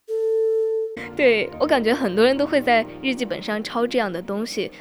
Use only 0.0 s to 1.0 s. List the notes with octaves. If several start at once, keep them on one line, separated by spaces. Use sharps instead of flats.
A4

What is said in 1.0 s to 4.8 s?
对我感觉很多人都会在日记本上抄这样的东西。